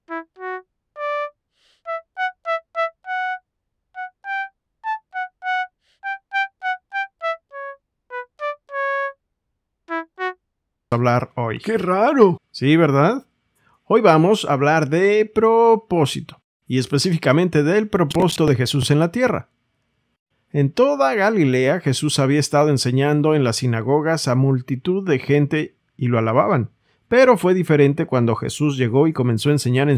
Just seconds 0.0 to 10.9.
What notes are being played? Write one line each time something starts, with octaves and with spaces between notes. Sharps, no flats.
E4
F#4
D5
E5
F#5
E5
E5
F#5
F#5
G5
A5
F#5
F#5
G5
G5
F#5
G5
E5
C#5
B4
D5
C#5
E4
F#4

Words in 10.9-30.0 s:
a hablar hoy. ¡Qué raro! Sí, ¿verdad? Hoy vamos a hablar de propósito, y específicamente del propósito de Jesús en la tierra. En toda Galilea Jesús había estado enseñando en las sinagogas a multitud de gente y lo alababan. Pero fue diferente cuando Jesús llegó y comenzó a enseñar en